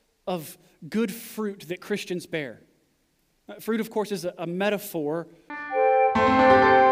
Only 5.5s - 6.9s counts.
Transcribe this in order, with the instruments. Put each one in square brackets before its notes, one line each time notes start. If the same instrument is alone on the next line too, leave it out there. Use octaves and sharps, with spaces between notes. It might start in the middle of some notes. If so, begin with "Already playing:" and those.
Already playing: [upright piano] D4
[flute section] A4 C5 G5
[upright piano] A3 [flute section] C5 G5 C6
[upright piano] C4
D4
G4
[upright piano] A4 [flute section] C5 G5 C6